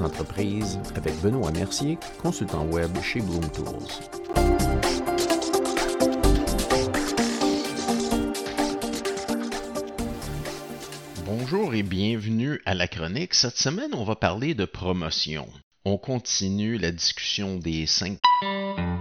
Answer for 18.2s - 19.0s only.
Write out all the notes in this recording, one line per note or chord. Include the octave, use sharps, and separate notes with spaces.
B5
G3
F2